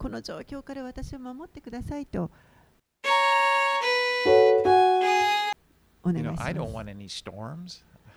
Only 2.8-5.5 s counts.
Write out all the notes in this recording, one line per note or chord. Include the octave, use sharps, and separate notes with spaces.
C#5 A#5
B4
F#4 A4 C#5
F#4 G#5
G#4 D#6